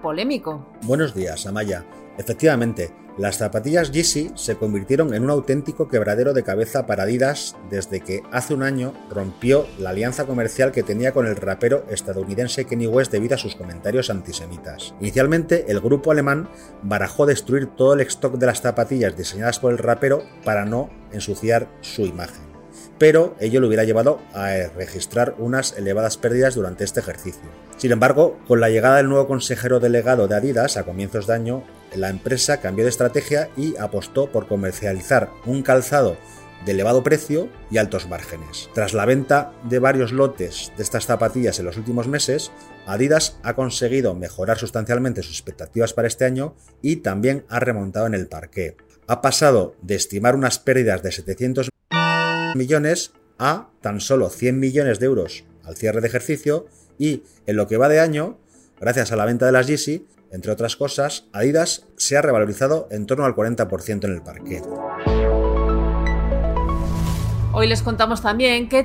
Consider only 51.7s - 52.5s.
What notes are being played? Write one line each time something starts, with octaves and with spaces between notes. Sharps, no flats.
E3 D5 A5 A#5 D6 F#6 A#6 E7